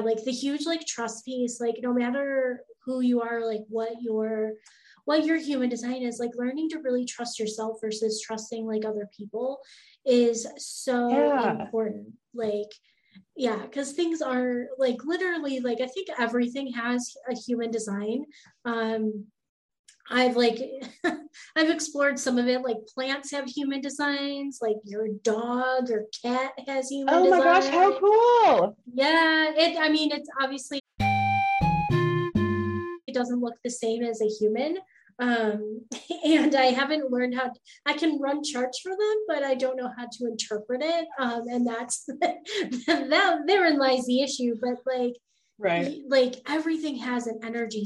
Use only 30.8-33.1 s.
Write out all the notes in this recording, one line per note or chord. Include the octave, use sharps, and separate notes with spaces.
G#2 G5
D1 D#3 F3 G#5
B2 D3 D#3 F4
G2 G#3 A3 F4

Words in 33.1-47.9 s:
it doesn't look the same as a human, um, and I haven't learned how. To, I can run charts for them, but I don't know how to interpret it. Um, and that's that. Therein lies the issue. But like, right, like everything has an energy